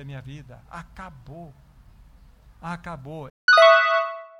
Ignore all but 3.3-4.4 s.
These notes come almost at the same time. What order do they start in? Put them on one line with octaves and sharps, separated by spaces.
F#6 D#6 E5 C#6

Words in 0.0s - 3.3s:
minha vida. Acabou. Acabou.